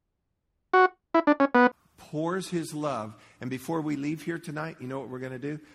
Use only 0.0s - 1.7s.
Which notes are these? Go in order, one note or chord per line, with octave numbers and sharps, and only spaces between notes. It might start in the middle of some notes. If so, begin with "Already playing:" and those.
F#4
E4
D4
C#4
B3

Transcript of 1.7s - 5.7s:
pours his love. And before we leave here tonight, you know what we're going to do?